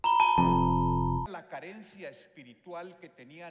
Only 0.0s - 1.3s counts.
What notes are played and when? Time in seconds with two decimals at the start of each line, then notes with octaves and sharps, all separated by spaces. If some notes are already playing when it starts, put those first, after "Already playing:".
0.04 A#5 B5 G7
0.20 A5
0.38 F1 F2 A5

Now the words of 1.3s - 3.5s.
la carencia espiritual que tenía